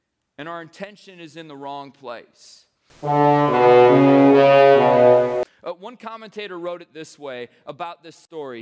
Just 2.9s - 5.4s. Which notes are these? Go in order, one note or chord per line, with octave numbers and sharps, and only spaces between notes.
D3
B2
C#3
C#3
B2